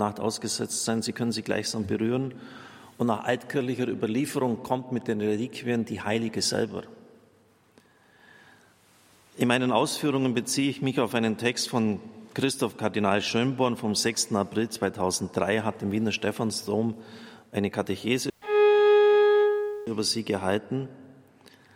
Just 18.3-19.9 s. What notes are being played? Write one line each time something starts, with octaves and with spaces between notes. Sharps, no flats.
G#4